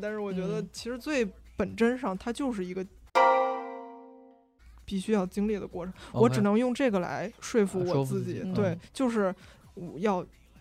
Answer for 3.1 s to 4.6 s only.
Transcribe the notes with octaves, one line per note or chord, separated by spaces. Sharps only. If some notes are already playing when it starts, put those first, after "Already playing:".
A#3 C4 A#5 B5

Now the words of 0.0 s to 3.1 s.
但是我觉得嗯其实最本真上，它就是一个